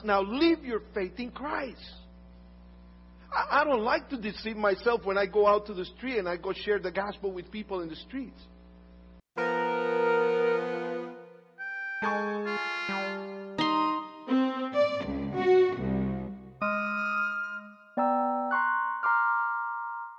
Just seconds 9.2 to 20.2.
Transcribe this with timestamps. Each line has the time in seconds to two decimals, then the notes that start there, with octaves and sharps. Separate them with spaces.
9.37 F3 B3 A#4
11.59 G5
12.02 G#3 A4 G#5 C#6
12.46 F4
12.89 G3
13.58 D#4 A#5 C6 D#6
14.28 C4
14.74 D5
15.05 C#2
15.37 F#4
15.79 C2
16.62 G#3 D#6 F6
17.97 B3 D5 G5 A#5 E6
18.51 A#5 C6 C#6 F#6
19.03 A#5 C6 D6 F6